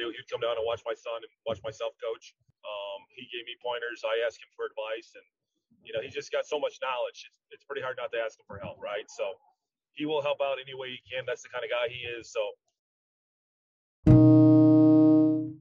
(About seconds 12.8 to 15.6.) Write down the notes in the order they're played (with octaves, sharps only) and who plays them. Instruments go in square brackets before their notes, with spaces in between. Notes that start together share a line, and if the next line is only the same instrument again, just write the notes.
[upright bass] B2 C#4 [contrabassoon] D#3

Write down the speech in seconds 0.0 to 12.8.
do, he'd come down and watch my son and watch myself coach. Um, he gave me pointers. I asked him for advice, and you know, he just got so much knowledge. It's, it's pretty hard not to ask him for help, right? So he will help out any way he can. That's the kind of guy he is. So,